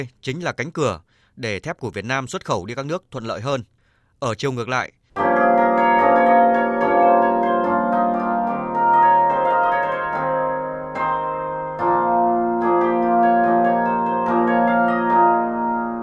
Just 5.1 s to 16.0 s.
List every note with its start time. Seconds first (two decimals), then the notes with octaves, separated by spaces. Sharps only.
5.16 G2 F3 A#3 C#4 G4
5.36 G#4
5.58 A#4
5.77 C#5
5.98 G2 F3 A#3 C#4 D#5
6.16 C#5
6.26 D#5
6.54 C#5
6.81 G2 F3 A#3 C#4 C#5
7.02 C5
7.22 C#5
7.43 C5
7.63 G2 F3 A#3 C#4 F4
7.92 D#4
8.14 G4
8.20 F4
8.47 D#3 G#3 C4 G4
8.75 A#4
8.93 D#5
9.02 C#5
9.30 D#3 G#3 C4 C5
9.45 F5
9.50 D#5
9.63 D#5
9.72 C#5
9.83 C5
9.92 C#5
10.13 D#3 G#3 C4
10.95 D#3 G#3 C4 C5
11.79 A#2 F3 A#3 D#4 F4
12.61 A#2 F3 A#3 D#4 G#4
12.81 G4
13.02 F4
13.23 C#5
13.44 A#2 F3 A#3 D#4 D#5
13.64 C#5
13.86 C5
14.06 C5
14.26 A#2 F3 A#3 D#4 A#4
14.47 C#5
14.67 F5
14.88 D#5
15.10 A#2 G#3 D#4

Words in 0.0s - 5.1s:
chính là cánh cửa để thép của Việt Nam xuất khẩu đi các nước thuận lợi hơn. Ở chiều ngược lại,